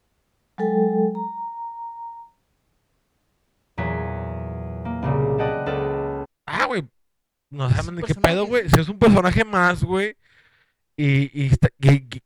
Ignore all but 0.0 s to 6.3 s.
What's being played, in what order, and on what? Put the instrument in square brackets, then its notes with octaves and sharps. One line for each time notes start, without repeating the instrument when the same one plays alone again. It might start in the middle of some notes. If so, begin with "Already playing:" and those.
[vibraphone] F#3 G#3 A4 G5
A#5
[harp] E2 A#2 F#3 G#6 B6
A#3
C2 A#2 C#3
B4 D5 D#5 F#5 G5 A5
C#2 A4 B4 F6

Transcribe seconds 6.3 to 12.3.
ah, güey. No saben de qué pedo, güey. Si es un personaje más, güey. Y, y está- qué,